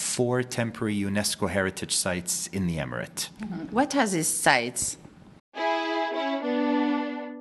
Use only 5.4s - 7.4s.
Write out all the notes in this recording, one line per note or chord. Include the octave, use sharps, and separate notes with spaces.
E4 G#4
C#4 E4
B3 D4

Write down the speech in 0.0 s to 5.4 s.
four temporary UNESCO heritage sites in the emirate. Mm-hmm. What are these sites?